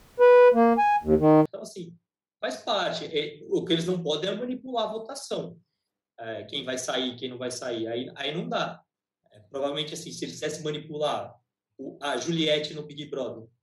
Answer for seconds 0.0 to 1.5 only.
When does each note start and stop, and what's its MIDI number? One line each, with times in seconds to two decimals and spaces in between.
0.20 0.48 71
0.54 0.73 58
0.78 0.96 80
1.03 1.14 39
1.20 1.41 51